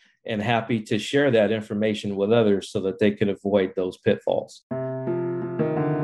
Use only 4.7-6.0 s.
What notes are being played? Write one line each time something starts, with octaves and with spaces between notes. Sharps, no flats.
C3
F3
F3
D#3
D3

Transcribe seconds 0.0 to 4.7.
and happy to share that information with others so that they can avoid those pitfalls.